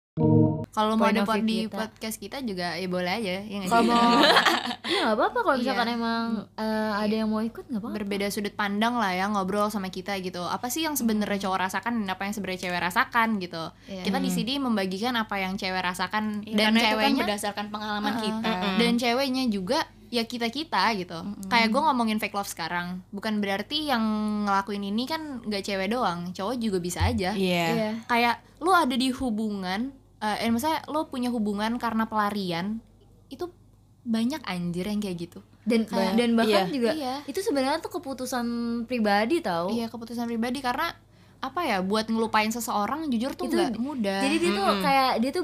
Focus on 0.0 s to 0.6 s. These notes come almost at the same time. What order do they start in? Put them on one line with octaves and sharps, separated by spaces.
D#3 A#3 A2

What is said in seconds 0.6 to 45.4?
Kalau mau ada pod- di kita. podcast kita juga ya boleh aja ya nggak kalau mau ya nggak apa-apa kalau misalkan Iya. emang eh, ada yang mau ikut nggak apa-apa. Berbeda sudut pandang lah ya ngobrol sama kita gitu. Apa sih yang sebenarnya cowok rasakan dan apa yang sebenarnya cewek rasakan gitu? Iya. kita di sini membagikan apa yang cewek rasakan Ya, dan karena itu kan ceweknya berdasarkan pengalaman kita. dan ceweknya juga ya kita kita gitu kayak gue ngomongin fake love sekarang bukan berarti yang ngelakuin ini kan nggak cewek doang cowok juga bisa aja. Iya. Iya. kayak lu ada di hubungan eh eh, maksudnya lu punya hubungan karena pelarian itu banyak anjir yang kayak gitu dan Kayak- dan bahkan iya. juga Iya. itu sebenarnya tuh keputusan pribadi tau iya keputusan pribadi karena apa ya buat ngelupain seseorang jujur tuh nggak mudah jadi dia tuh kayak dia tuh